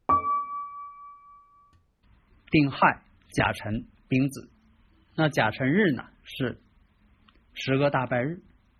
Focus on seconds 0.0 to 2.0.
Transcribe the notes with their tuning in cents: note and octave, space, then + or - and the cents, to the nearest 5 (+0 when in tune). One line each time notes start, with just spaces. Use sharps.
D6 -40